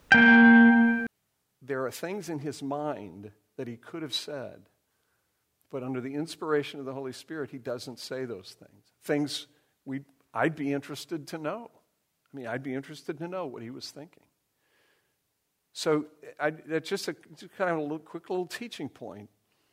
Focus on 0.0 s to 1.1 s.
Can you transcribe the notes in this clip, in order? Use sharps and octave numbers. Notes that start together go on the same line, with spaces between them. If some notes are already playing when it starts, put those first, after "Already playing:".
A#3 G5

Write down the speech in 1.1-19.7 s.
there are things in his mind that he could have said, but under the inspiration of the Holy Spirit, he doesn't say those things. Things we I'd be interested to know. I mean, I'd be interested to know what he was thinking. So I, that's just a just kind of a little, quick little teaching point.